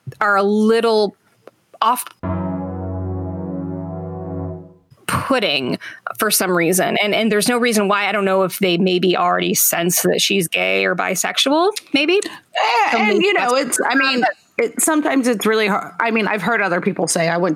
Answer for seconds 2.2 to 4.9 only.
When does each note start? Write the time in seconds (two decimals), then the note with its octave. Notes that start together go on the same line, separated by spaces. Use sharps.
2.23 F#2 E3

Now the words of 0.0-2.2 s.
are a little off